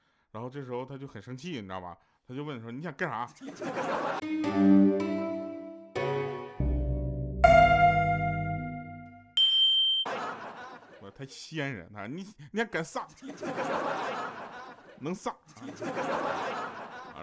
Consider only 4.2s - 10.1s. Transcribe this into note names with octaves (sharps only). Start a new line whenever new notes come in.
D#4
G2 G3 D4
E4
C#3 B3 F#4
B1 C3 D4
G1 D#3 B3 F5
G7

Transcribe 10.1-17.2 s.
我太仙人他！你你还敢撒？能撒啊！